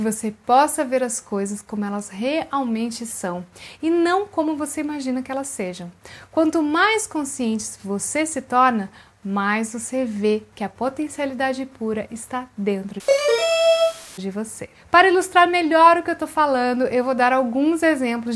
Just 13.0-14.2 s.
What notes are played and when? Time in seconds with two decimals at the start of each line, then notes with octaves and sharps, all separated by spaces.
13.08 C#5
13.18 D5
13.28 A#4
13.38 E5
13.48 E5